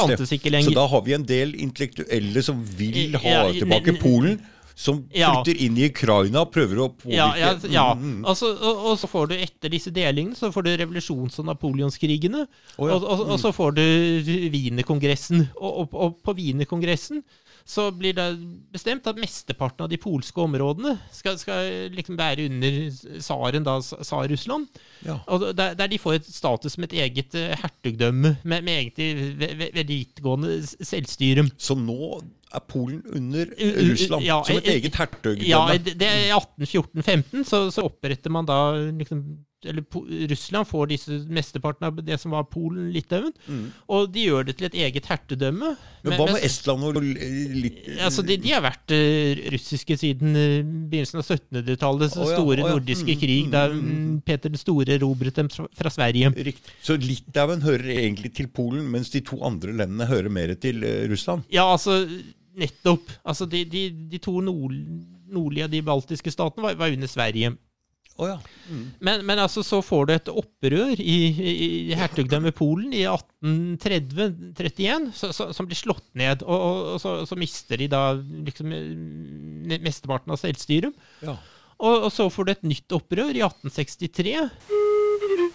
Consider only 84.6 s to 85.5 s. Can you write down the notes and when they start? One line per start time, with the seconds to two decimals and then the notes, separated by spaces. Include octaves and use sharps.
84.69 G#4
85.21 G#4
85.28 G4
85.37 F4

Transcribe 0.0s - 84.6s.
plutselig. Så da har vi en del intellektuelle som vil ha Ja, tilbake Polen. Som Ja. flytter inn i Ukraina og prøver å påvirke Ja, ja, ja. Mm, mm. Altså, og, og så får du etter disse delingene så får du revolusjons- og napoleonskrigene. Oh, ja. og, og, og så får du Wienerkongressen. Og, og, på Wienerkongressen så blir det bestemt at mesteparten av de polske områdene skal, skal liksom være under tsaren, da Tsar-Russland. Ja. Og der, der de får et status som et eget eh, hertugdømme med, med egentlig ve- ve- veldig vidtgående selvstyre. Så nå er Polen under Russland, ja, som et eh, eget hertugdømme. Ja, det det er i 1814-15 så, så oppretter man da liksom eller Po- Russland får disse mesteparten av det som var Polen, Litauen, og de gjør det til et eget hertugdømme. Mm. Men hva med Estland og litt Altså, de, de har vært uh, russiske siden uh, begynnelsen av 1700-tallet. Den oh, ja, store oh, ja. nordiske Mm, krig, mm, da mm, mm, Peter den store erobret dem fra, fra Sverige. Riktig. Så Litauen hører egentlig til Polen, mens de to andre landene hører mer til uh, Russland? Ja, altså, nettopp. Altså, de, de, de to nord, nordlige av de baltiske statene var, var under Sverige. Oh, ja. Men, men altså, så får du et opprør i, i, i hertugdømmet Polen i 1830-31, så, så, som blir slått ned. Og, og, og så, så mister de da liksom eh, mesteparten av selvstyret. ja. Og, og så får du et nytt opprør i 1863,